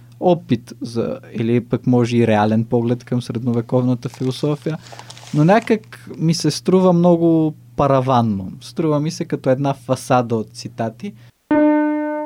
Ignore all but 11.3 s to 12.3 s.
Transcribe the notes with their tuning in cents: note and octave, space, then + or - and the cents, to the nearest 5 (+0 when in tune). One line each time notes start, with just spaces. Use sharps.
D4 +40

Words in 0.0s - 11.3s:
опит за, или пък може и реален поглед към средновековната философия, но някак ми се струва много параванно. Струва ми се като една фасада от цитати,